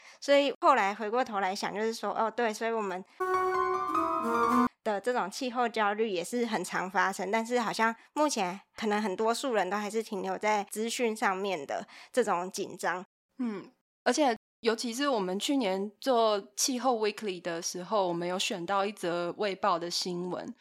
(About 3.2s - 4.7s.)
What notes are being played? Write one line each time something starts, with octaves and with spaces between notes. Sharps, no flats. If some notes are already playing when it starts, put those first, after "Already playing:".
Already playing: F#4 C#6
C#6
C6
D6
D#4
E4 D#6
A#3
D6
C#6
B3 C6